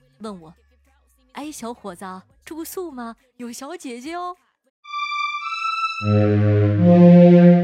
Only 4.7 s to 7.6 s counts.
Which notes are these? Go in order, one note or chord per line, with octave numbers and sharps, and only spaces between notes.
D6
E6
G#2
F3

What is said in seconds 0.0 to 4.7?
问我：“哎，小伙子，住宿吗？有小姐姐哦。”